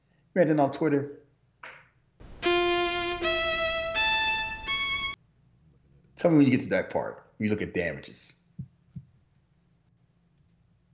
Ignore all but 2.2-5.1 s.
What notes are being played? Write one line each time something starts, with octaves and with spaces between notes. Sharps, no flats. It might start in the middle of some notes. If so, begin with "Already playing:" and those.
F4
E5
A5
C#6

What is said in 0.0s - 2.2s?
Imagine on Twitter.